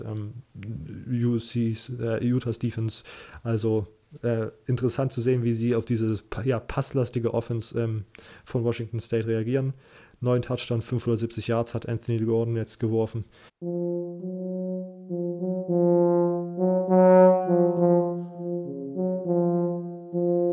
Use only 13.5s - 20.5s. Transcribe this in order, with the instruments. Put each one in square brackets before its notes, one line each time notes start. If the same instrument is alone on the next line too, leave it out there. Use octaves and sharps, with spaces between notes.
[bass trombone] F3
F#3
F3
F#3
F3
F#3
F#3
F3
F3
F3
C#3
F#3
F3
F3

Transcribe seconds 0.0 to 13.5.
Ähm, UC's, äh, Utah's Defense, also äh, interessant zu sehen, wie sie auf diese ja, passlastige Offense ähm, von Washington State reagieren. Neun Touchdown, 570 Yards hat Anthony Gordon jetzt geworfen.